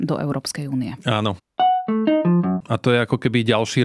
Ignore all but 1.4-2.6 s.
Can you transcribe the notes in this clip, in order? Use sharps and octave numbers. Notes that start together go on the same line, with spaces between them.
F#5
A3
D#4
F3
F#2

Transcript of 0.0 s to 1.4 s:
do Európskej únie. Áno,